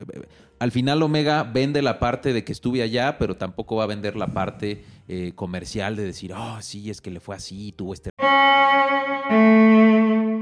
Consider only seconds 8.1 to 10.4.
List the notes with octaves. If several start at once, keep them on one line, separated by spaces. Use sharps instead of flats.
C#4
A3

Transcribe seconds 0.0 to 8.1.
Al final Omega vende la parte de que estuve allá, pero tampoco va a vender la parte eh, comercial de decir, oh, sí, es que le fue así, tuvo este